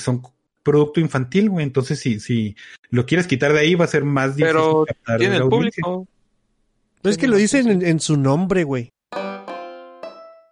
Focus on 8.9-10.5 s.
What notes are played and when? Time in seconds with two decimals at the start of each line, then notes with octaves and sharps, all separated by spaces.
9.12 G3 B3
9.48 C4 F4
10.03 E5